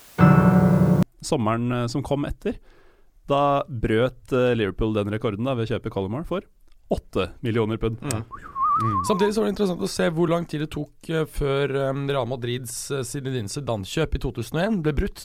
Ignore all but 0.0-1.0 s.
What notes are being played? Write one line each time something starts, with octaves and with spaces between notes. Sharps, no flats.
F1 A#1 E2 D3 F#3 E6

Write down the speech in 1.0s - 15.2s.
sommeren uh, som kom etter, da brøt Liverpool den rekorden da ved å kjøpe Colomar for 8 millioner pund. Samtidig så var det interessant å se hvor lang tid det tok eh, før um, Real Madrids uh, Zinedine Zidane-kjøp i 2001 ble brutt.